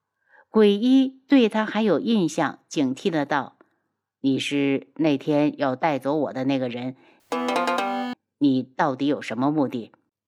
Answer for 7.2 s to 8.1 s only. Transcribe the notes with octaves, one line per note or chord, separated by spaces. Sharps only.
E3 B3
G3
F3
F3
G3 B3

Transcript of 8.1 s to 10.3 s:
你到底有什么目的？